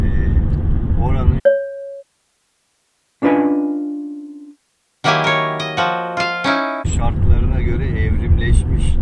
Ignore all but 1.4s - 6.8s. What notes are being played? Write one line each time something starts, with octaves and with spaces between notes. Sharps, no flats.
C#5
C#4 D4 F4 B4 D#5 G#5
D#3 F#3 A#3 E4 G4 G#5
A#4 C#5
D#5
F3 F#4
F4 F5
C#4 D#4 E4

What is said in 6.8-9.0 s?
şartlarına göre evrimleşmiş